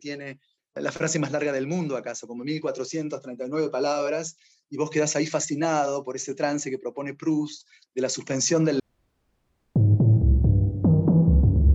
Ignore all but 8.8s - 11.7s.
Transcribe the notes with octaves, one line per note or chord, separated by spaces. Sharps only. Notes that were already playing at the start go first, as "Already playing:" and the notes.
G#2
A2
C2
G2
D#3
E3
C2
F#2
C#2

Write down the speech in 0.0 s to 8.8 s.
tiene la frase más larga del mundo acaso, como 1439 palabras, y vos quedás ahí fascinado por ese trance que propone Proust, de la suspensión del